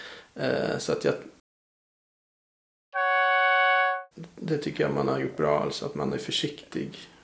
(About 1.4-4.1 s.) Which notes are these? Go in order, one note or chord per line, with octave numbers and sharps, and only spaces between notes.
C#5 F#5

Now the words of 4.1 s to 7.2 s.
det tycker jag man har gjort bra, alltså att man är försiktig.